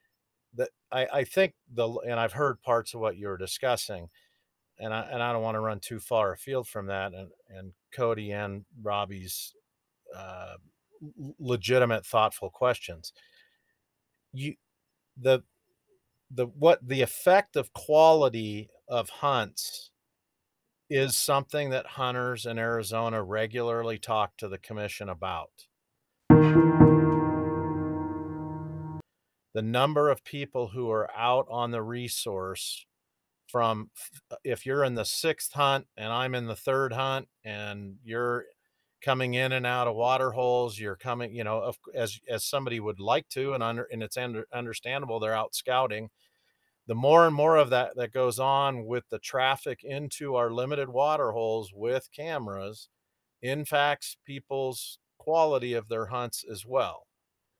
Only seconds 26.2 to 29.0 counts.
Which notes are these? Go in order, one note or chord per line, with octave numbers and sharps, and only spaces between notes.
D#3
E3
D#3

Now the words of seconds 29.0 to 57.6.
The number of people who are out on the resource from if you're in the sixth hunt and I'm in the third hunt and you're coming in and out of water holes, you're coming, you know, as as somebody would like to, and under and it's under, understandable they're out scouting. The more and more of that that goes on with the traffic into our limited water holes with cameras, impacts people's quality of their hunts as well.